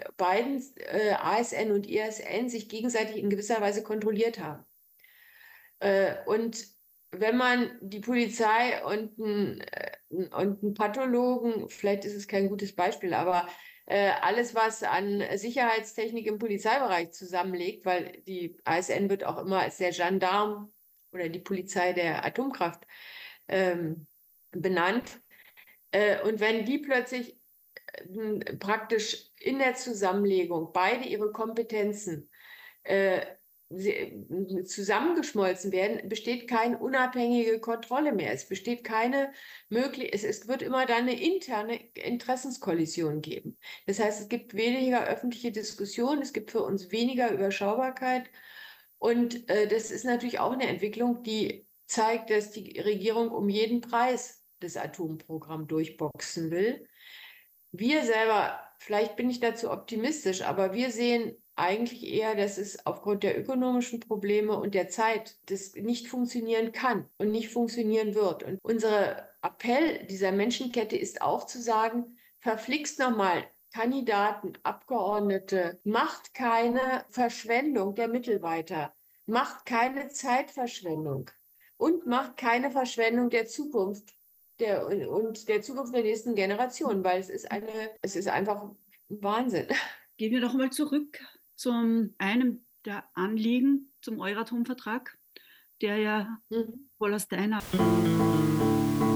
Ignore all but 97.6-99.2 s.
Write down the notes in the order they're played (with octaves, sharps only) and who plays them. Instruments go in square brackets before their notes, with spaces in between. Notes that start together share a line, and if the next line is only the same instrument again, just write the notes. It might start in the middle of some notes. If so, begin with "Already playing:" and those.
[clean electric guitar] F#3
[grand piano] A2 [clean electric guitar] F3
[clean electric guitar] E3
[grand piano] A2
[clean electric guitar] D#3
[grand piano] A2 [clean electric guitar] D3
[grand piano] A2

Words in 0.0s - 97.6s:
beiden äh, ASN und ISN sich gegenseitig in gewisser Weise kontrolliert haben. Äh, und wenn man die Polizei und einen, äh, und einen Pathologen, vielleicht ist es kein gutes Beispiel, aber äh, alles, was an Sicherheitstechnik im Polizeibereich zusammenlegt, weil die ASN wird auch immer als der Gendarm oder die Polizei der Atomkraft ähm, benannt. Äh, und wenn die plötzlich äh, praktisch in der Zusammenlegung beide ihre Kompetenzen äh, zusammengeschmolzen werden, besteht keine unabhängige Kontrolle mehr. Es besteht keine möglich, es, es wird immer dann eine interne Interessenskollision geben. Das heißt, es gibt weniger öffentliche Diskussion, es gibt für uns weniger Überschaubarkeit. Und äh, das ist natürlich auch eine Entwicklung, die zeigt, dass die Regierung um jeden Preis das Atomprogramm durchboxen will. Wir selber, vielleicht bin ich dazu optimistisch, aber wir sehen eigentlich eher, dass es aufgrund der ökonomischen Probleme und der Zeit das nicht funktionieren kann und nicht funktionieren wird. Und unser Appell dieser Menschenkette ist auch zu sagen, verflixt nochmal Kandidaten, Abgeordnete, macht keine Verschwendung der Mittel weiter, macht keine Zeitverschwendung und macht keine Verschwendung der Zukunft der, und der Zukunft der nächsten Generation, weil es ist eine, es ist einfach Wahnsinn. Gehen wir doch mal zurück zum einem der Anliegen zum Euratom-Vertrag, der ja mhm. sowohl aus deiner